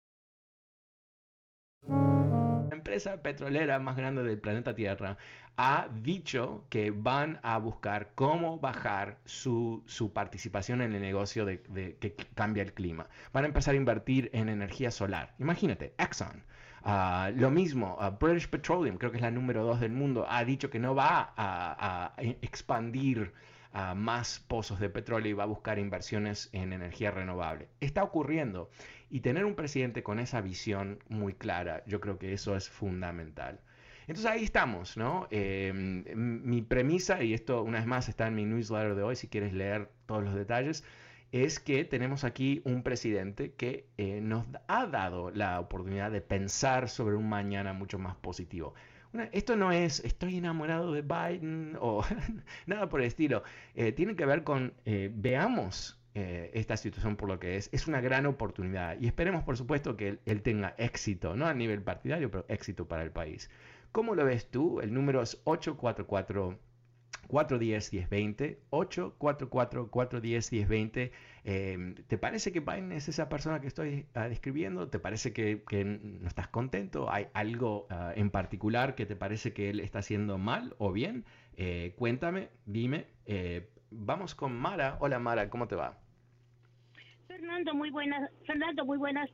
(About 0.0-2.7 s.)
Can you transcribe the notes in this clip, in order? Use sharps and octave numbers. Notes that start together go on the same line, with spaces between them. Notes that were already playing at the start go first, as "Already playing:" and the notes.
G#2 D3 C#4
A#3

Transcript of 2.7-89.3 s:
empresa petrolera más grande del planeta Tierra, ha dicho que van a buscar cómo bajar su, participación en el negocio de, que cambia el clima. Van a empezar a invertir en energía solar. Imagínate, Exxon. Ah, lo mismo, uh, British Petroleum, creo que es la número dos del mundo, ha dicho que no va a, expandir ah, más pozos de petróleo y va a buscar inversiones en energía renovable. Está ocurriendo y tener un presidente con esa visión muy clara, yo creo que eso es fundamental. Entonces ahí estamos, ¿no? Em, mi premisa, y esto una vez más está en mi newsletter de hoy, si quieres leer todos los detalles, es que tenemos aquí un presidente que eh, nos ha dado la oportunidad de pensar sobre un mañana mucho más positivo. esto no es estoy enamorado de Biden o nada por el estilo. Eh, tiene que ver con eh, veamos esta situación por lo que es. Es una gran oportunidad y esperemos por supuesto que él, él tenga éxito, no a nivel partidario, pero éxito para el país. ¿Cómo lo ves tú? El número es 844. 410-1020, 844-410-1020. Eh, ¿Te parece que Biden es esa persona que estoy uh, describiendo? ¿Te parece que, que, no estás contento? ¿Hay algo uh, en particular que te parece que él está haciendo mal o bien? Eh, cuéntame, dime. Eh, vamos con Mara. Hola Mara, ¿cómo te va? Fernando, muy buenas, Fernando, muy buenas